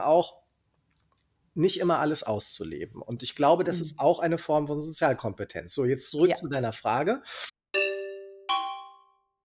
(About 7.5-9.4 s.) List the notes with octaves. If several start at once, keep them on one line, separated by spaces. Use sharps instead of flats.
G4 D5 A6 E7 F7
G5 C6 C#6 G7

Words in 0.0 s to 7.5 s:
auch nicht immer alles auszuleben. Und ich glaube, das mhm. ist auch eine Form von Sozialkompetenz. So, jetzt zurück ja. zu deiner Frage.